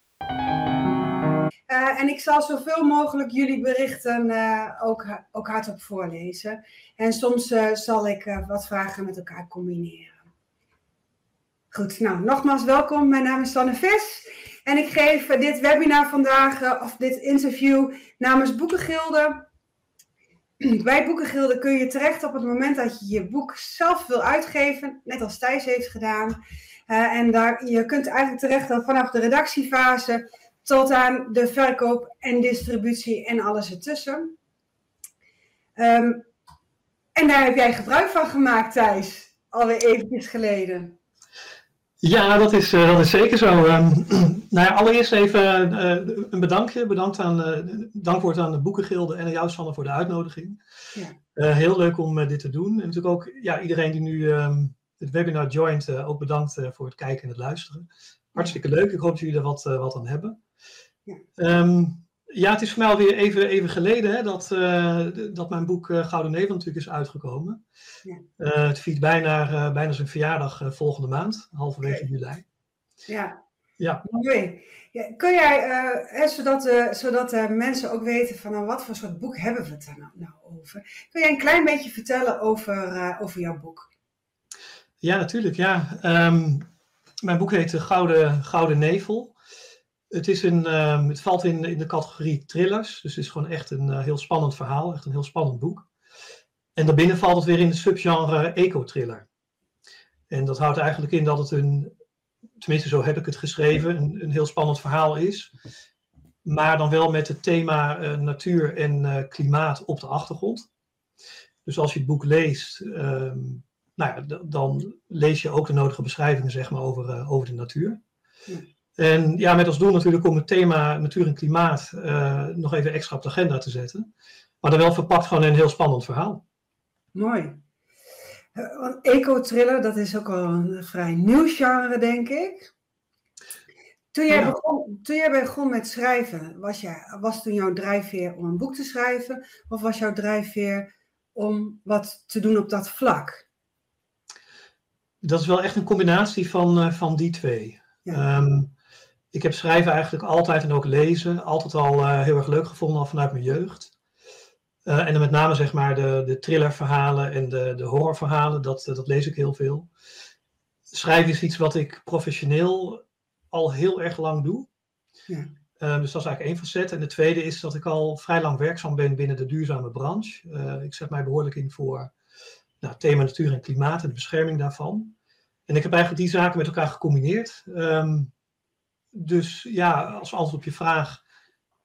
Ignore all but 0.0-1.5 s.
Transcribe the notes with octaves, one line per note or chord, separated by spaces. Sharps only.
G5
C3 F#5
G#5
D#3 G5
C3 F#5
F#3
C3
D#3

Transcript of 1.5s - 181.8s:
Uh, en ik zal zoveel mogelijk jullie berichten ook, ook hardop voorlezen. En soms zal ik wat vragen met elkaar combineren. Goed, nou nogmaals welkom. Mijn naam is Sanne Vis. En ik geef dit webinar vandaag, of dit interview, namens Boekengilde. Bij Boekengilde kun je terecht op het moment dat je je boek zelf wil uitgeven, net als Thijs heeft gedaan. Uh, en daar, je kunt eigenlijk terecht vanaf de redactiefase tot aan de verkoop en distributie en alles ertussen. Um, en daar heb jij gebruik van gemaakt, Thijs, alweer eventjes geleden. Ja, dat is, uh, dat is zeker zo. Um, nou ja, allereerst even uh, een bedankje. Bedankt aan, uh, dankwoord aan de Boekengilde en aan jou, Sanne, voor de uitnodiging. Ja. heel leuk om dit te doen. En natuurlijk ook ja, iedereen die nu um, het webinar joint, ook bedankt voor het kijken en het luisteren. Hartstikke leuk. Ik hoop dat jullie er wat, wat aan hebben. Ja. Um, ja, het is voor mij alweer even, even geleden hè, dat, uh, dat mijn boek uh, Gouden Nevel natuurlijk is uitgekomen. Ja. Uh, het viert bijna, bijna zijn verjaardag volgende maand, halverwege okay. juli. Ja, ja. mooi. Ja, kun jij, hè, zodat, zodat mensen ook weten van nou, wat voor soort boek hebben we het daar nou, nou over. Kun jij een klein beetje vertellen over, over jouw boek? Ja, natuurlijk. Ja. Um, mijn boek heet Gouden, Gouden Nevel. Het, is een, uh, het valt in, in de categorie thrillers. Dus het is gewoon echt een uh, heel spannend verhaal. Echt een heel spannend boek. En daarbinnen valt het weer in de subgenre eco-thriller. En dat houdt eigenlijk in dat het een, tenminste zo heb ik het geschreven, een, heel spannend verhaal is. Maar dan wel met het thema uh, natuur en klimaat op de achtergrond. Dus als je het boek leest, ehm, nou ja, dan lees je ook de nodige beschrijvingen zeg maar, over, over de natuur. Ja. En ja, met als doel natuurlijk om het thema natuur en klimaat uh, nog even extra op de agenda te zetten. Maar dan wel verpakt van een heel spannend verhaal. Mooi. Uh, Eco-thriller, dat is ook al een vrij nieuw genre, denk ik. Toen jij, ja. begon, toen jij begon met schrijven, was, jij, was toen jouw drijfveer om een boek te schrijven? Of was jouw drijfveer om wat te doen op dat vlak? Dat is wel echt een combinatie van, uh, van die twee. Ja. Um, ik heb schrijven eigenlijk altijd en ook lezen altijd al uh, heel erg leuk gevonden, al vanuit mijn jeugd. Uh, en dan met name zeg maar de, de thrillerverhalen en de, de horrorverhalen, dat, dat lees ik heel veel. Schrijven is iets wat ik professioneel al heel erg lang doe. Ja. Uh, dus dat is eigenlijk één facet. En de tweede is dat ik al vrij lang werkzaam ben binnen de duurzame branche. ik zet mij behoorlijk in voor nou, thema natuur en klimaat en de bescherming daarvan. En ik heb eigenlijk die zaken met elkaar gecombineerd. Um, dus ja, als antwoord op je vraag,